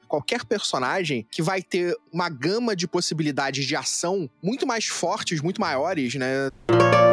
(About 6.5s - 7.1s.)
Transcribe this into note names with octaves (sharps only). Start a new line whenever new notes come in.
A#2 F3
C#5
D5